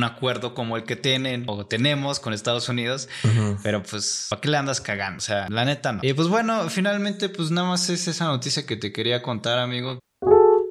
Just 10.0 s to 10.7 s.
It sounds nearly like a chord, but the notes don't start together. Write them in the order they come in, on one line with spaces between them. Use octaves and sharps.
F#4 G#4 A4